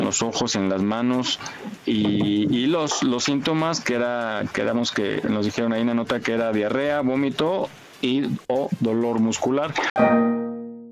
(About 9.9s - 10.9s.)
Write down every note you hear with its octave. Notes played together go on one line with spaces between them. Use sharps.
A#3 D#5 G5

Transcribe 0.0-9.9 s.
los ojos, en las manos y, y los, los síntomas que era, que éramos que nos dijeron ahí una nota que era diarrea, vómito y o dolor muscular,